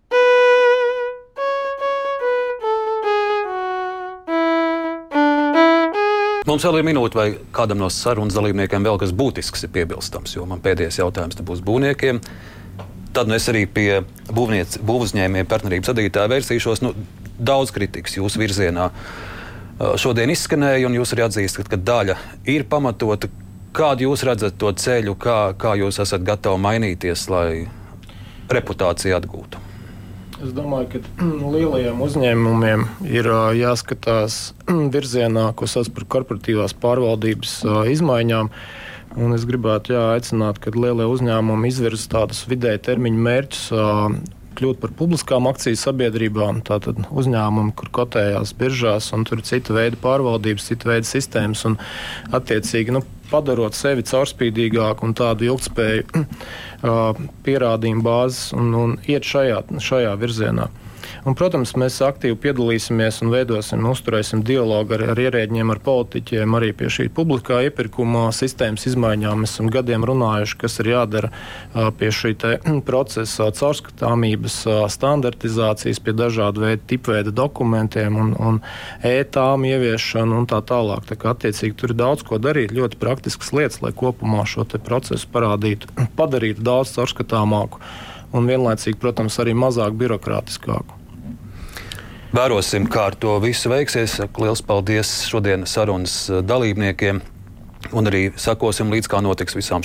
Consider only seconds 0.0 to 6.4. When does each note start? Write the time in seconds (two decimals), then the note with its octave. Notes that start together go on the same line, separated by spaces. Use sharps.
0.13 B4
1.38 C#5
1.80 C#5
2.21 B4
2.62 A4
3.04 G#4
3.46 F#4
4.29 E4
5.13 D4
5.55 E4
5.96 G#4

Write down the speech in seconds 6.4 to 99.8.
Mums vēl ir minūte, vai kādam no sarunas dalībniekiem vēl kas būtisks ir piebilstams, jo man pēdējais jautājums būs būvniekiem. Tad nu es arī pie būvniecības partnerības sadītāja vērsīšos. Nu, daudz kritikas jūsu virzienā šodien izskanēja, un jūs arī atzīstat, ka daļa ir pamatota. Kādu jūs redzat to ceļu, kā, kā jūs esat gatavi mainīties, lai reputāciju atgūtu? Es domāju, ka lielajiem uzņēmumiem ir jāskatās virzienā, ko sauc par korporatīvās pārvaldības izmaiņām. Un es gribētu jā, aicināt, ka lielie uzņēmumi izvirza tādus vidēja termiņa mērķus kļūt par publiskām akciju sabiedrībām, tātad uzņēmumi, kur kotējās biržās, un tur ir cita veida pārvaldības, cita veida sistēmas, attiecīgi nu, padarot sevi caurspīdīgāku un tādu ilgspēju pierādījumu bāzes un, un iet šajā, šajā virzienā. Un, protams, mēs aktīvi piedalīsimies un veidosim, uzturēsim dialogu ar, ar ierēģiem, ar politiķiem, arī pie šī publiskā iepirkuma sistēmas izmaiņām. Mēs esam gadiem runājuši, kas ir jādara pie šī procesa caurskatāmības, standartizācijas, pie dažādu veidu tipveida dokumentiem un, un ētām ieviešanu un tā tālāk. Tā kā, attiecīgi, tur ir daudz ko darīt, ļoti praktiskas lietas, lai kopumā šo procesu parādītu, padarītu daudz caurskatāmāku un vienlaicīgi, protams, arī mazāk birokrātiskāku. Vērosim, kā ar to visu veiksies. Lielas paldies šodienas sarunas dalībniekiem. Un arī sakosim līdz kā notiks visām